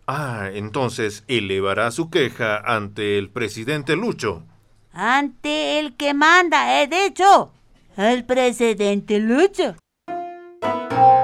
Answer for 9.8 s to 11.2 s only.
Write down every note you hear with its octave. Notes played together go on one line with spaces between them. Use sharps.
F4
B3 E4 A#4 B4 E5
B1 C4 A#4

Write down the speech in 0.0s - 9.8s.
Ah, entonces elevará su queja ante el presidente Lucho. Ante el que manda, he dicho. El presidente Lucho.